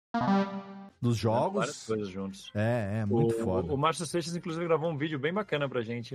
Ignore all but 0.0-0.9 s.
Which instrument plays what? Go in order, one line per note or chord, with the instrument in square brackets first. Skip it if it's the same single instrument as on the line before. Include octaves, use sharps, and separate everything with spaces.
[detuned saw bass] A#3
B2
G3